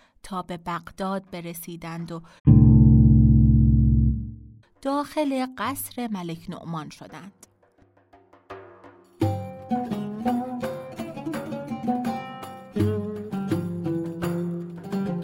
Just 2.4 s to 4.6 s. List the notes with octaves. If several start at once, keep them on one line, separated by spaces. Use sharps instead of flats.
C2 A2 D3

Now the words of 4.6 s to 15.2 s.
داخل قصر ملک نعمان شدند.